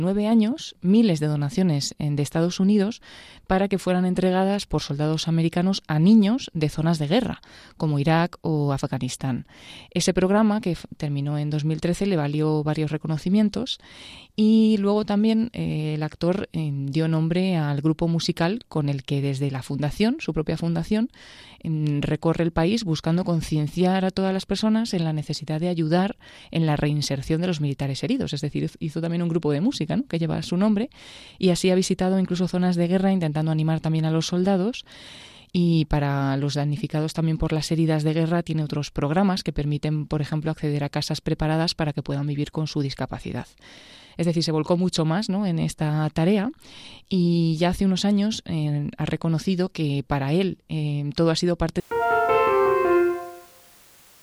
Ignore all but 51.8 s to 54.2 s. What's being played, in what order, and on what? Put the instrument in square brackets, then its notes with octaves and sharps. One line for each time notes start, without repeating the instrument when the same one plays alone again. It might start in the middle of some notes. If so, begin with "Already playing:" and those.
[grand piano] A#4
[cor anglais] F5
[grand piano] A4
[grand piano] A4 [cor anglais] C5
[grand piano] G4
F#4
F4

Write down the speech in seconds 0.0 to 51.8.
nueve años miles de donaciones de Estados Unidos para que fueran entregadas por soldados americanos a niños de zonas de guerra, como Irak o Afganistán. Ese programa, que terminó en 2013, le valió varios reconocimientos y luego también eh, el actor eh, dio nombre al grupo musical con el que desde la fundación, su propia fundación, recorre el país buscando concienciar a todas las personas en la necesidad de ayudar en la reinserción de los militares heridos. Es decir, hizo también un grupo de música que lleva su nombre y así ha visitado incluso zonas de guerra intentando animar también a los soldados y para los damnificados también por las heridas de guerra tiene otros programas que permiten, por ejemplo, acceder a casas preparadas para que puedan vivir con su discapacidad. Es decir, se volcó mucho más ¿no? en esta tarea y ya hace unos años eh, ha reconocido que para él eh, todo ha sido parte